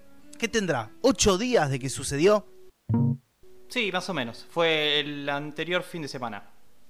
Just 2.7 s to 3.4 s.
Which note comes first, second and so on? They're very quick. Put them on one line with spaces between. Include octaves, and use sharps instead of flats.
A2 A#3 C#3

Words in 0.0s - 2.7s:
¿qué tendrá? ¿Ocho días de que sucedió?